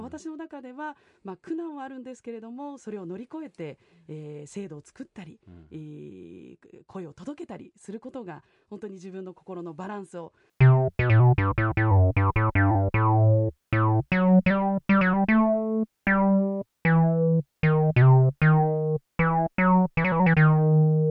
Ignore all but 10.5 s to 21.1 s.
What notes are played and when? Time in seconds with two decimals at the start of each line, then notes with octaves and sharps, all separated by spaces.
10.60 C3
10.99 B2
11.10 A2
11.20 B2
11.38 G2
11.58 A2
11.77 A2
11.91 G2
11.97 F#2
12.17 G2
12.36 A2
12.55 G2
12.71 A2
12.75 G2
12.94 A2
13.73 A2
14.12 F#3
14.46 F#3
14.50 G3
14.89 G3
15.01 F#3
15.13 G3
15.28 A3
16.07 G3
16.85 E3
17.63 D#3
17.96 B2
18.02 C3
18.42 D#3
19.19 E3
19.58 F#3
19.97 E3
20.04 F#3
20.12 E3
20.20 F#3
20.26 E3
20.37 D#3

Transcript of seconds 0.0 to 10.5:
私の中では、まあ、苦難はあるんですけれどもそれを乗り越えて、えー制度を作ったり、うん。えー声を届けたりすることが本当に自分の心のバランスを